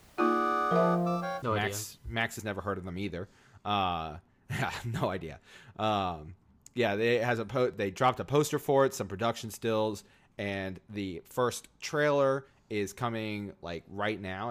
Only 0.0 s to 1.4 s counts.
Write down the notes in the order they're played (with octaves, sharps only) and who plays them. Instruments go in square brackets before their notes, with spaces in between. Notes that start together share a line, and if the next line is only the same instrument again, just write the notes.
[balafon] A#3 D#4 F4 [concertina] G#4 D5 F#5
[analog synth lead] F3 [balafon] A#4 E5
[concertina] D6 E6
C#5 F5 G5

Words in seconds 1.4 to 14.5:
No Max idea. Max has never heard of them either. Uh, no idea. Um, yeah, they has a po- they dropped a poster for it, some production stills, and the first trailer is coming like right now.